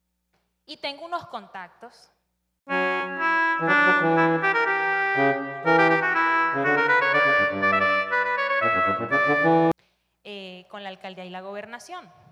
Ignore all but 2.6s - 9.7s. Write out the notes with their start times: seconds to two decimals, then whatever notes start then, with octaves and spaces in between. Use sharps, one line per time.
2.70 F#3 C#4
3.19 E4
3.60 E3
3.68 F#3 D4
3.85 F#3
4.01 E3
4.17 E4
4.43 G4
4.54 A#4
4.66 G4
5.16 C#3
5.65 E3 A#4
5.78 G4
5.90 G4
6.02 F#4
6.15 E4
6.54 C#3
6.64 D3 F#4
6.77 A#4
6.89 B4
7.01 C#5
7.13 D3 D5
7.25 C#3
7.38 G2
7.50 G2
7.62 D5
7.72 E5
7.80 D5
8.12 B4
8.24 B4
8.37 C#5
8.49 C#5
8.61 A#2 E5
8.74 F#2
8.86 G2
8.99 A#2
9.11 C#3 D5
9.28 D3
9.44 E3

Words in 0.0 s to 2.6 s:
Y tengo unos contactos